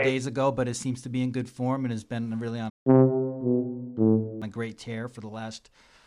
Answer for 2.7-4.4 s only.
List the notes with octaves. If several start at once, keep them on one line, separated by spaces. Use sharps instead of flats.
C3
B2
A2